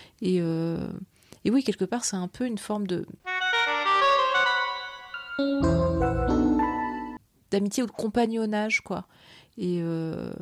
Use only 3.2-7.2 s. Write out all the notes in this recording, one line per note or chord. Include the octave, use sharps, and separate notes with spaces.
F#4
F#5
A#4
D4
G4
C#5
C5
F#5
B5
F6
C#4
B1 E2 E4 C5
A#1 B4 F#5 E6
B3 D4 D#4 F#4 A4
A5 B5